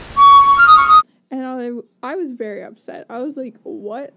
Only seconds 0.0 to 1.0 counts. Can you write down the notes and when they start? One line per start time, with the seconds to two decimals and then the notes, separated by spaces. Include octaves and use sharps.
0.16 C#6
0.57 F6
0.66 D#6
0.76 C#6
0.87 D#6